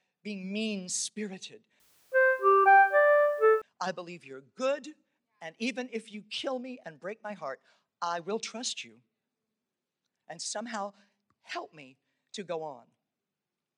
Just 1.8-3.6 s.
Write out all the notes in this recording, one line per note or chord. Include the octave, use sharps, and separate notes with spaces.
C5
G4
G5
D5
A4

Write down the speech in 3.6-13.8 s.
I believe you're good, and even if you kill me and break my heart, I will trust you. And somehow help me to go on.